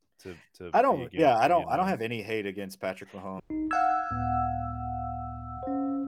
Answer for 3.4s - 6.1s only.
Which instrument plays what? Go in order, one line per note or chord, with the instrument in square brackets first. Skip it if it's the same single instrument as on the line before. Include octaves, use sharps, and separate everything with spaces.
[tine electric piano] A1 D#4
[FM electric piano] F5 F#5 E6 [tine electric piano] G#6
[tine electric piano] C#2 A2 B3
C#4 C5